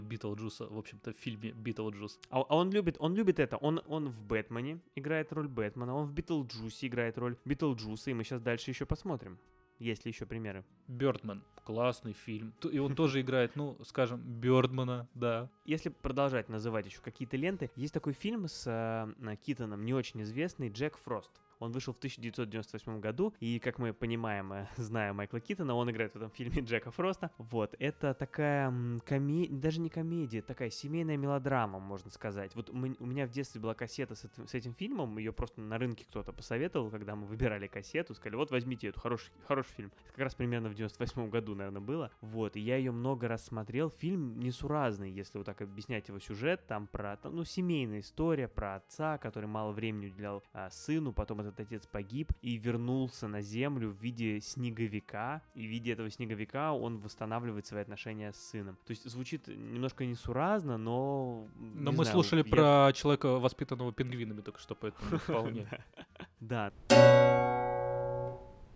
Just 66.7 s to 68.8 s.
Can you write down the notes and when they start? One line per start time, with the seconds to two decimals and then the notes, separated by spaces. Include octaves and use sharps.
66.90 B2 C#4 F#5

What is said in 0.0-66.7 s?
Битлджуса, в общем-то, в фильме Битлджус. А, а он любит, он любит это. Он, он в Бэтмене играет роль Бэтмена, он в Битлджусе играет роль Битлджуса, и мы сейчас дальше еще посмотрим. Есть ли еще примеры? Бёрдман. Классный фильм. И он тоже играет, ну, скажем, Бёрдмана, да. Если продолжать называть еще какие-то ленты, есть такой фильм с э, Китоном, не очень известный, Джек Фрост. Он вышел в 1998 году, и, как мы понимаем, э, зная Майкла Китона, он играет в этом фильме Джека Фроста. Вот, это такая комедия, даже не комедия, такая семейная мелодрама, можно сказать. Вот у меня в детстве была кассета с этим, с этим фильмом, ее просто на рынке кто-то посоветовал, когда мы выбирали кассету, сказали, вот возьмите эту, хороший, хороший фильм. Это как раз примерно в 98 году, наверное, было. Вот, и я ее много раз смотрел. Фильм несуразный, если вот так объяснять его сюжет, там про, ну, семейная история про отца, который мало времени уделял а, сыну, потом этот отец погиб и вернулся на землю в виде снеговика, и в виде этого снеговика он восстанавливает свои отношения с сыном. То есть звучит немножко несуразно, но... Но мы знаю, слушали я- про человека, воспитанного пингвинами только что, поэтому вполне. Да,